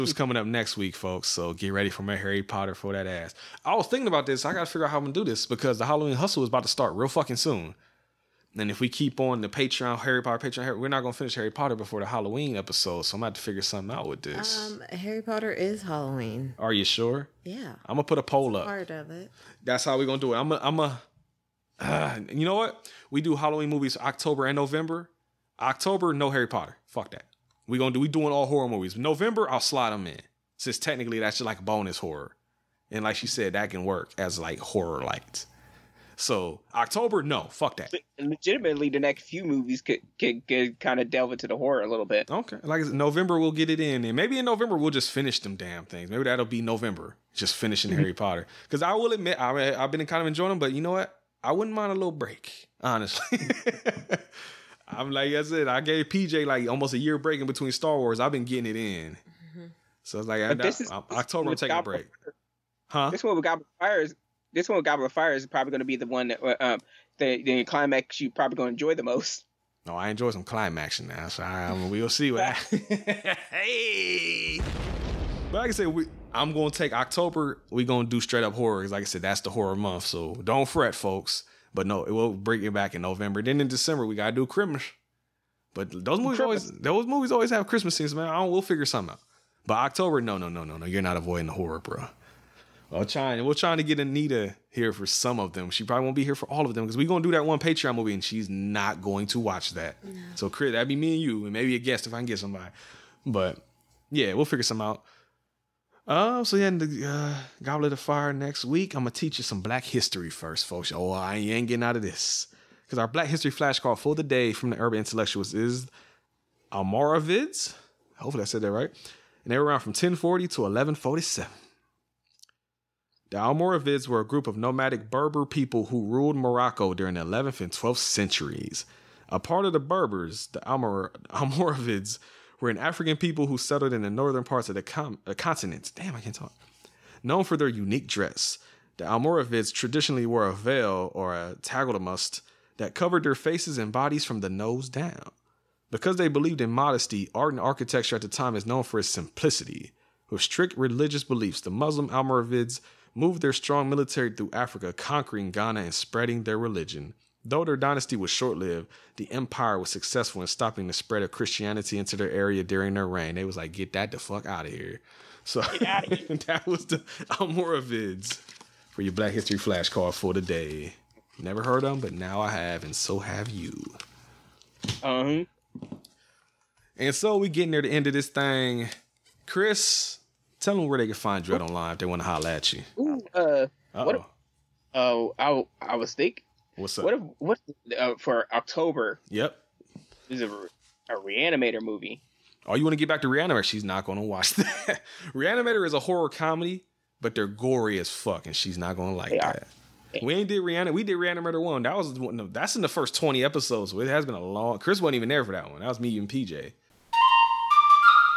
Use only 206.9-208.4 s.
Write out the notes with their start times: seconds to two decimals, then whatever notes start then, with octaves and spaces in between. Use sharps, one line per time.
207.13 A#5
207.21 C6
207.29 A#5
207.71 D6
207.90 D6
208.03 F6
208.08 D#6